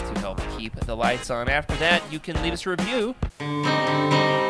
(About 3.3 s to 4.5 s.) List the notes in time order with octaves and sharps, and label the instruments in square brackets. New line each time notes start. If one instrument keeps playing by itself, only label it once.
[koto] D3
G3 C4 D#4
D3
G3 C4 D#4